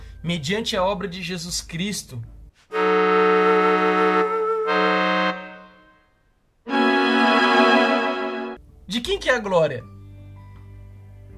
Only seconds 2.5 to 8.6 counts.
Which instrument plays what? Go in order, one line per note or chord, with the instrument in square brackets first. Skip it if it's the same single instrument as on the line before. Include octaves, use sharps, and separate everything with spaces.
[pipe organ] F#3 D#4 [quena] A4
[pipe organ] F#3 D#4 C5
[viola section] A#3 B3 C#4 F#4 E5 G#5